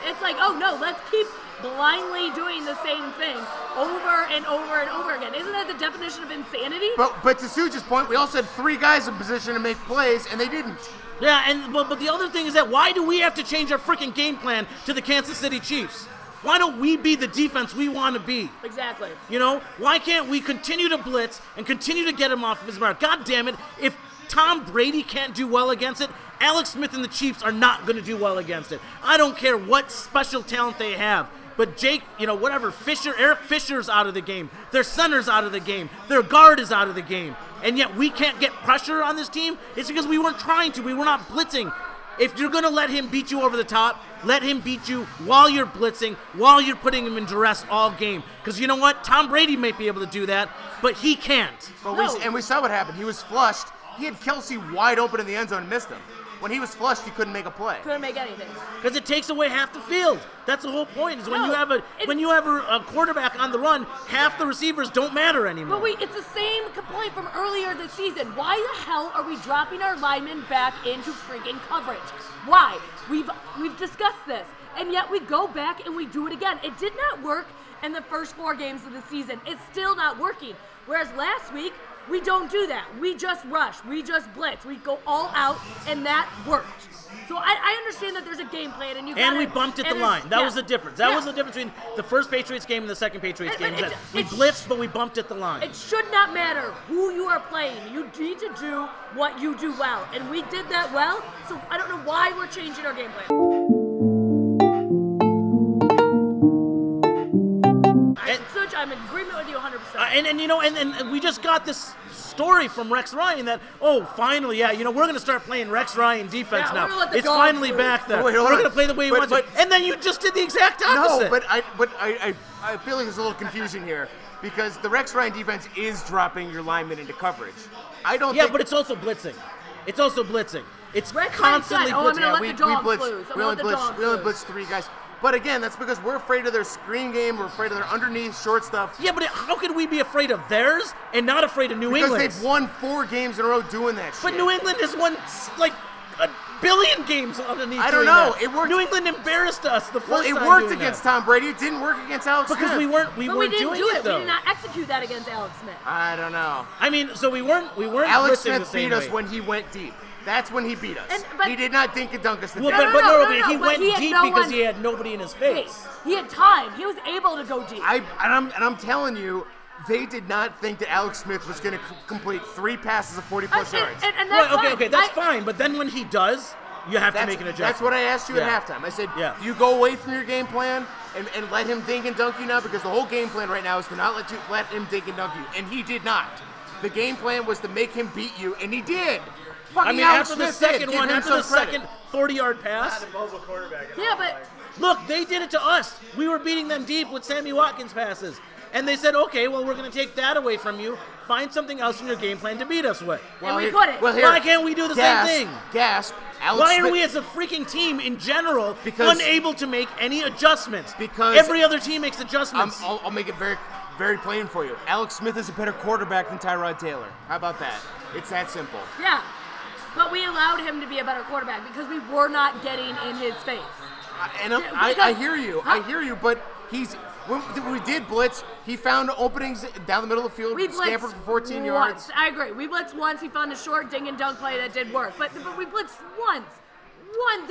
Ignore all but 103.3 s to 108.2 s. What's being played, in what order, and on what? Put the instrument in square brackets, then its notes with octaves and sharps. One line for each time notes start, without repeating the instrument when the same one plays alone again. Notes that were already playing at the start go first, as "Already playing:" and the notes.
Already playing: [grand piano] D4 [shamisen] A4
[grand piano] F4
A3
A2
D4
[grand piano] F4 [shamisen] G4
[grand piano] F3
[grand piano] A2 [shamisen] A4
[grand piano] A#3
[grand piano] D#3 [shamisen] A#4
[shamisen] A4
A#4
[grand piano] A#3
D#3
D#4
[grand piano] F4 [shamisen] A4
[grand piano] G3
[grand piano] C3 [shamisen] G4
[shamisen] G4
[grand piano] C4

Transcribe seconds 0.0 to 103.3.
It's like, oh no, let's keep blindly doing the same thing over and over and over again. Isn't that the definition of insanity? But but to Suja's point, we also had three guys in position to make plays, and they didn't. Yeah, and but, but the other thing is that why do we have to change our freaking game plan to the Kansas City Chiefs? Why don't we be the defense we want to be? exactly. You know, why can't we continue to blitz and continue to get him off of his mark? God damn it! If Tom Brady can't do well against it, Alex Smith and the Chiefs are not going to do well against it. I don't care what special talent they have. But Jake, you know, whatever, Fisher, Eric Fisher's out of the game. Their center's out of the game. Their guard is out of the game. And yet we can't get pressure on this team. It's because we weren't trying to. We were not blitzing. If you're going to let him beat you over the top, let him beat you while you're blitzing, while you're putting him in duress all game. Because you know what? Tom Brady might be able to do that, but he can't. But No. we and we saw what happened. He was flushed. He had Kelce wide open in the end zone and missed him. When he was flushed, he couldn't make a play. Couldn't make anything. Because it takes away half the field. That's the whole point. Is when No, you have a it- when you have a, a quarterback on the run, half the receivers don't matter anymore. But wait, it's the same complaint from earlier this season. Why the hell are we dropping our linemen back into freaking coverage? Why? We've we've discussed this, and yet we go back and we do it again. It did not work in the first four games of the season. It's still not working. Whereas last week we don't do that. We just rush. We just blitz. We go all out, and that worked. So I, I understand that there's a game plan, and you and gotta- we bumped at the line. That yeah. was the difference. That Yeah. was the difference between the first Patriots game and the second Patriots game. is it- we blitzed, but we bumped at the line. It should not matter who you are playing. You need to do what you do well. And we did that well, so I don't know why we're changing our game plan.